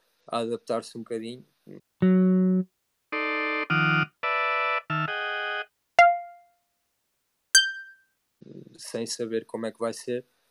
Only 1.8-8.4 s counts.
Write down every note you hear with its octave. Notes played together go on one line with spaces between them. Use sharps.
F#3
D#4 A4 D5 C6
D#3 F3 F#5 D6 D#6 F6
B4 D5 E5 A5
D#3 E5 A5 F6
G#4 D#5 F#5 G5
F5
G6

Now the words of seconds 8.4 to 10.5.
sem saber como é que vai ser,